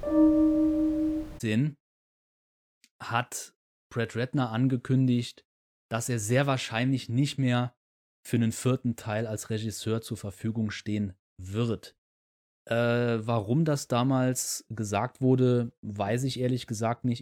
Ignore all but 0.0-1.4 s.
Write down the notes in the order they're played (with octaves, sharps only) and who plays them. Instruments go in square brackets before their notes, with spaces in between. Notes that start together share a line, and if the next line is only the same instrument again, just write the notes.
[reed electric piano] D#4 D5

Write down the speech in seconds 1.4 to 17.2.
hat Brad Redner angekündigt, dass er sehr wahrscheinlich nicht mehr für einen vierten Teil als Regisseur zur Verfügung stehen wird. Äh, warum das damals gesagt wurde, weiß ich ehrlich gesagt nicht.